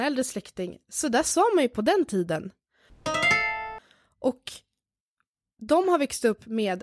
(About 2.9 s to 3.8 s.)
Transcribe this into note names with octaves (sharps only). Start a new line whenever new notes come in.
D#4
E5
F5
A4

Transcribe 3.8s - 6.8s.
Och de har växt upp med